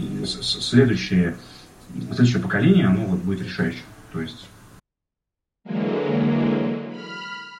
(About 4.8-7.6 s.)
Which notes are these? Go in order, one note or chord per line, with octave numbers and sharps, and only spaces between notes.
D3 E3 F#3 G#3 A#3
B5 F6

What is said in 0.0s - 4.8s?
следующее, следующее поколение, оно вот будет решающим. То есть